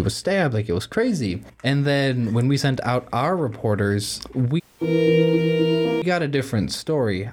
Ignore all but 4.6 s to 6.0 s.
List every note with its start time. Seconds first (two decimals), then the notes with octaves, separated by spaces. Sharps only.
4.81 E3 A#4
5.07 E3
5.33 E3 A#4
5.59 E4
5.85 A#3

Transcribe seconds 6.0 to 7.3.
got a different story.